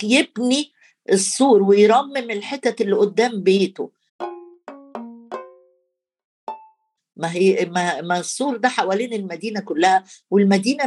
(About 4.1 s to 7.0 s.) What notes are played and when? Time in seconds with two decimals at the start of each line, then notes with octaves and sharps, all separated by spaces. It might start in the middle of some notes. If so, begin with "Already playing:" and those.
4.20 F4 F#4 G#5
4.68 C#4
4.95 A#3
5.32 F#4 C5
6.48 A5